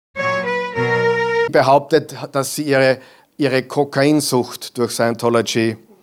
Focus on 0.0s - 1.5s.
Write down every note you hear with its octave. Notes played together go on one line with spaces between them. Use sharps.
A#2 F#3 C#5
B4
B2 F#3 A#4